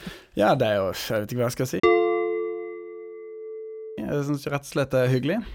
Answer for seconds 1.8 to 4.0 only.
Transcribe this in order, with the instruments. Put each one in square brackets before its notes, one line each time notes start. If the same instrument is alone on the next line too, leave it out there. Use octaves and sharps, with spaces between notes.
[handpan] F4 [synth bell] A4